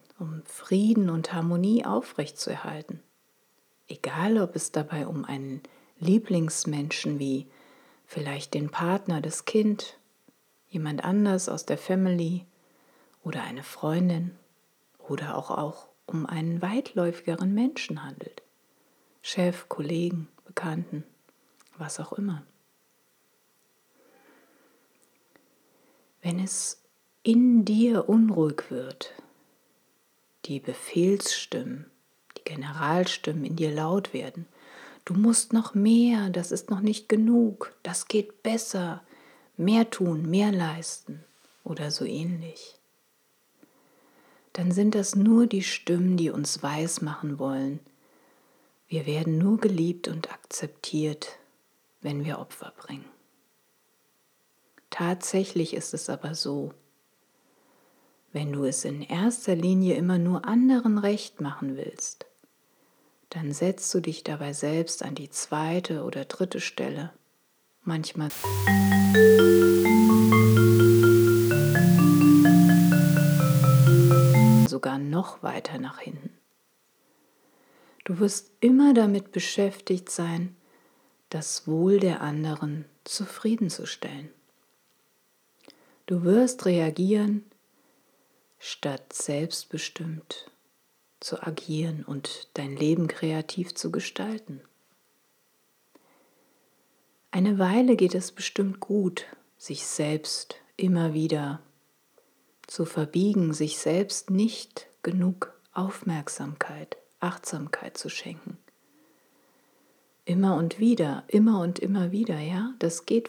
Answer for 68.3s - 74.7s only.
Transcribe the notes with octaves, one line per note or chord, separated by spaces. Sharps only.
G2
G3
G3
A4
F4
F4
A3
A2
A2
F4
F4
F4
F4
D3
F3
D4
D4
F3
F3
D3
D3
C3
C3
F4
C3
A3